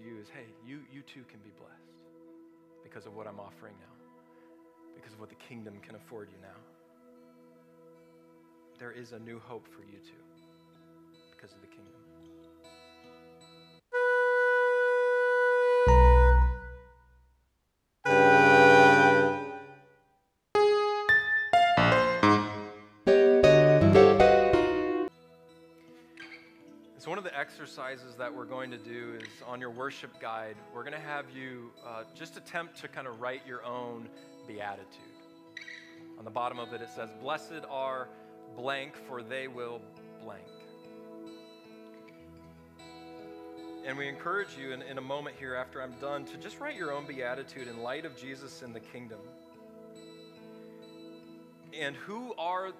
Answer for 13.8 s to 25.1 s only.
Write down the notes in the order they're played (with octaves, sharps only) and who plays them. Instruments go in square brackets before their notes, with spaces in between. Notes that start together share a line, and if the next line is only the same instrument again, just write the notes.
[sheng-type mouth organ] B4
[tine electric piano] B1 A#5
[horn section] G2 C#3 B4 G5
[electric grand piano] G#4
A6
F5
A#1
C5
G#2
[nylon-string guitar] B3 G4 C#5 D#5
D3 F#4 C#5 D#5
G2 E3 E4
G4 A4 C5 C#5 F5 F#5
F#4 B4 C5 D#5 F5 F#5
D#4 F4 F#4